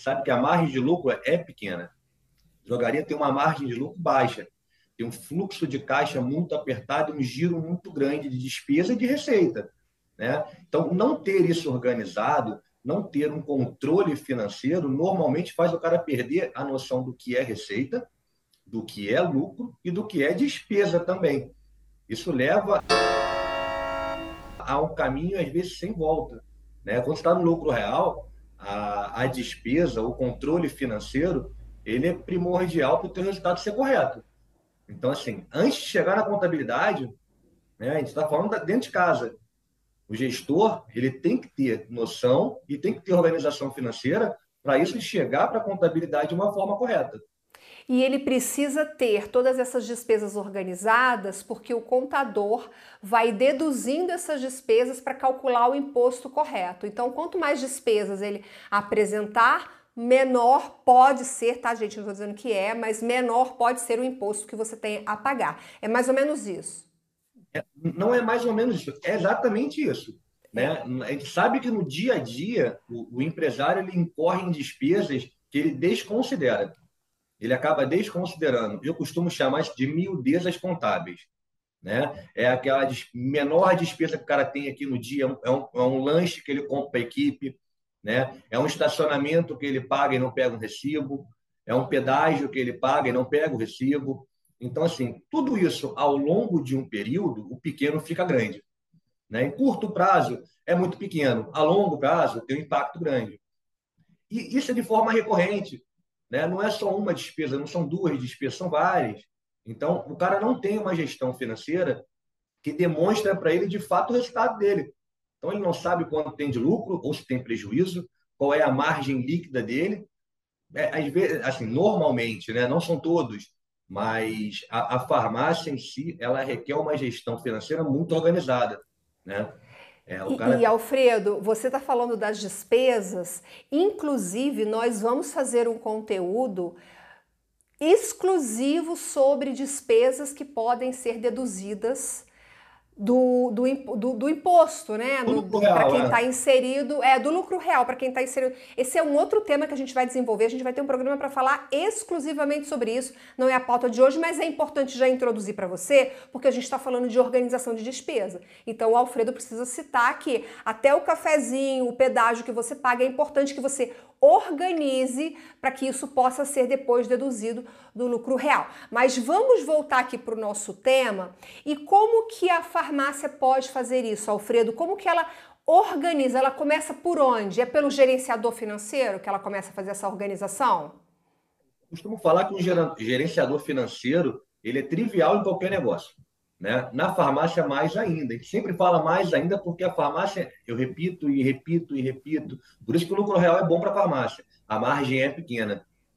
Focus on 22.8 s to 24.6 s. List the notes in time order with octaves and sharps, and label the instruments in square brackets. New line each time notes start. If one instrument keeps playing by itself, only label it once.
[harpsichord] F3 A4 C#5 [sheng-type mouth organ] C#4 E4 A#5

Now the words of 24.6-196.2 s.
a um caminho, às vezes, sem volta. Né? Quando está no lucro real, a, a despesa, o controle financeiro, ele é primordial para o teu resultado ser correto. Então, assim, antes de chegar na contabilidade, né, a gente está falando dentro de casa. O gestor ele tem que ter noção e tem que ter organização financeira para isso chegar para a contabilidade de uma forma correta. E ele precisa ter todas essas despesas organizadas, porque o contador vai deduzindo essas despesas para calcular o imposto correto. Então, quanto mais despesas ele apresentar, menor pode ser, tá, gente? Não estou dizendo que é, mas menor pode ser o imposto que você tem a pagar. É mais ou menos isso. É, não é mais ou menos isso, é exatamente isso. Né? A gente sabe que no dia a dia o, o empresário ele incorre em despesas que ele desconsidera. Ele acaba desconsiderando. Eu costumo chamar isso de miudezas contábeis. Né? É aquela menor despesa que o cara tem aqui no dia, é um, é um lanche que ele compra para a equipe, né? É um estacionamento que ele paga e não pega um recibo, é um pedágio que ele paga e não pega o recibo. Então, assim, tudo isso ao longo de um período, o pequeno fica grande. Né? Em curto prazo, é muito pequeno. A longo prazo, tem um impacto grande. E isso é de forma recorrente. Né? Não é só uma despesa, não são duas despesas, são várias. Então, o cara não tem uma gestão financeira que demonstra para ele, de fato, o resultado dele. Então, ele não sabe quanto tem de lucro ou se tem prejuízo, qual é a margem líquida dele. É, às vezes, assim, normalmente, né, não são todos, mas a, a, farmácia em si, ela requer uma gestão financeira muito organizada, né? É, cara... e, e, Alfredo, você está falando das despesas, inclusive nós vamos fazer um conteúdo exclusivo sobre despesas que podem ser deduzidas do, do, do, do, imposto, né? Para quem está é. inserido, é do lucro real, para quem está inserido. Esse é um outro tema que a gente vai desenvolver. A gente vai ter um programa para falar exclusivamente sobre isso. Não é a pauta de hoje, mas é importante já introduzir para você, porque a gente está falando de organização de despesa. Então o Alfredo precisa citar que até o cafezinho, o pedágio que você paga, é importante que você organize para que isso possa ser depois deduzido do lucro real. Mas vamos voltar aqui para o nosso tema e como que a farmácia pode fazer isso, Alfredo? Como que ela organiza? Ela começa por onde? É pelo gerenciador financeiro que ela começa a fazer essa organização? Costumo falar que um gerenciador financeiro ele é trivial em qualquer negócio. Né? Na farmácia, mais ainda. A gente sempre fala mais ainda porque a farmácia, eu repito e repito e repito. Por isso que o lucro real é bom para a farmácia. A margem é pequena.